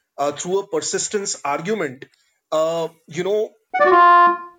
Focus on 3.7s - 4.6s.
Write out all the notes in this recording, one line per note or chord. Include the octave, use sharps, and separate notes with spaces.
F#5
D5
F#4
F4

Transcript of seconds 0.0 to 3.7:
uh, through a persistence argument, uh, you know,